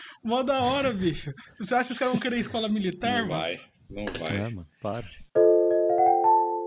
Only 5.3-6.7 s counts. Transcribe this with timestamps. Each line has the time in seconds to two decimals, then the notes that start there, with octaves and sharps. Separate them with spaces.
5.35 F4 A4 C5 D#5
5.71 D#5
5.89 F5
5.98 F#5
6.06 G5
6.24 A5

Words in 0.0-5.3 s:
mó da hora, bicho. Você acha que os caras vão querer escola militar, não mano? vai, não vai. É, mano, para.